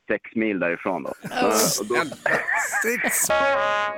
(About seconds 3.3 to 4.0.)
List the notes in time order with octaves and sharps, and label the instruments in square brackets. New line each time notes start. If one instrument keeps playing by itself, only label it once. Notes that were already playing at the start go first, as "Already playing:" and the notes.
Already playing: [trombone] C#4 [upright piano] D#5
[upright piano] C#5
[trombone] G#3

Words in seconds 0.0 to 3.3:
sex mil därifrån då. Och då Sex